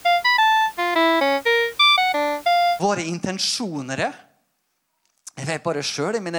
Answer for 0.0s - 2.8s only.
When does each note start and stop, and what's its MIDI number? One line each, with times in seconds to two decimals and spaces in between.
0.05 0.17 77
0.25 0.36 83
0.38 0.66 81
0.78 0.93 65
0.96 1.16 64
1.21 1.36 61
1.46 1.67 70
1.80 1.96 86
1.97 2.14 78
2.14 2.36 62
2.46 2.73 77